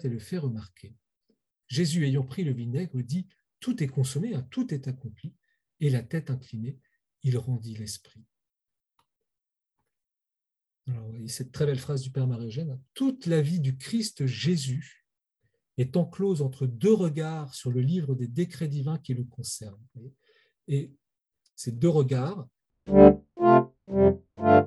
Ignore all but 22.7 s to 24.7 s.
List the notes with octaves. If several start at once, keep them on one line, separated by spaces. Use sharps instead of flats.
D2 D3 G3
C3 A3 F4
F2 C3 G3
G2 D3 A3 F4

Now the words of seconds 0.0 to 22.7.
et le fait remarquer. Jésus, ayant pris le vinaigre, dit Tout est consommé, hein, tout est accompli, et la tête inclinée, il rendit l'esprit. Alors, cette très belle phrase du Père Marie-Eugène Toute la vie du Christ Jésus est enclose entre deux regards sur le livre des décrets divins qui le concernent. Et ces deux regards,